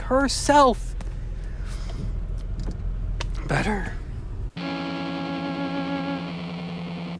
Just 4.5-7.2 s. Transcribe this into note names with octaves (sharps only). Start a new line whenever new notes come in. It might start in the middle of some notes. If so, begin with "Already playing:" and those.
F2 E3 C#4